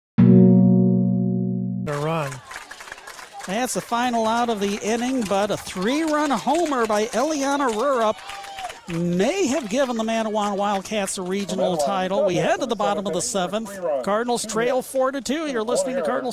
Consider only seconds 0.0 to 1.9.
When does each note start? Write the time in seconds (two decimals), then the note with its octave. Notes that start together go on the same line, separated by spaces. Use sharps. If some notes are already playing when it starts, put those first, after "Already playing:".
0.18 B2 F#3 A#3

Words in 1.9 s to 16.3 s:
it a run. That's the final out of the inning, but a three run homer by Eliana Rurup may have given the Mattawan Wildcats a regional title. We head to the bottom of the seventh. Cardinals trail four to two. You're listening to Cardinal